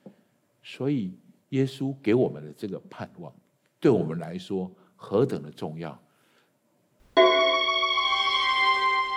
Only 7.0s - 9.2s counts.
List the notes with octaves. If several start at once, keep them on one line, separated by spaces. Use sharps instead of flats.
F#4 C5 E5 C#6
G4 C6